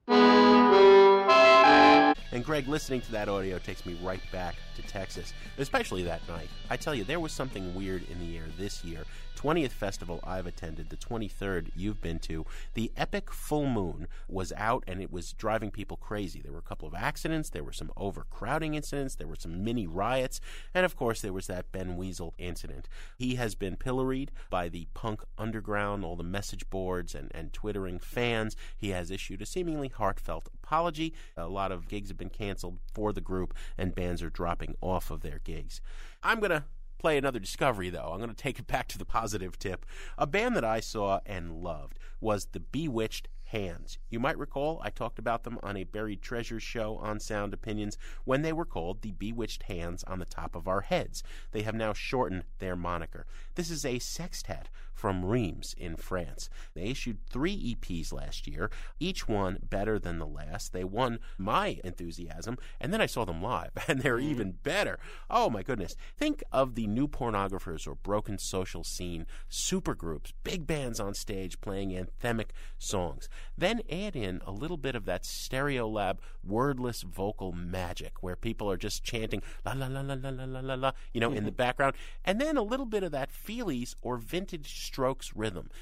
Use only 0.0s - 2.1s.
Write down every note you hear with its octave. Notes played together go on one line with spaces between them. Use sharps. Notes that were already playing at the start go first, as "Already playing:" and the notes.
G#3 B3
G3
E5 C6
D3 G5 G#5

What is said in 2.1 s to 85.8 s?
And Greg, listening to that audio takes me right back to Texas, especially that night. I tell you, there was something weird in the air this year. 20th festival I've attended, the 23rd you've been to. The epic full moon was out and it was driving people crazy. There were a couple of accidents, there were some overcrowding incidents, there were some mini riots, and of course there was that Ben Weasel incident. He has been pilloried by the punk underground, all the message boards and, and twittering fans. He has issued a seemingly heartfelt apology. A lot of gigs have been canceled for the group and bands are dropping off of their gigs. I'm going to play another discovery, though. I'm going to take it back to the positive tip. A band that I saw and loved was the Bewitched Hands. You might recall I talked about them on a Buried Treasures show on Sound Opinions when they were called the Bewitched Hands on the Top of Our Heads. They have now shortened their moniker. This is a sextet from Reims in France. They issued three EPs last year, each one better than the last. They won my enthusiasm, and then I saw them live, and they're mm-hmm. even better. Oh my goodness. Think of the new pornographers or broken social scene supergroups, big bands on stage playing anthemic songs. Then add in a little bit of that Stereolab wordless vocal magic where people are just chanting la la la la la la la la, you know, in the mm-hmm. background. And then a little bit of that Feelies or vintage strokes rhythm.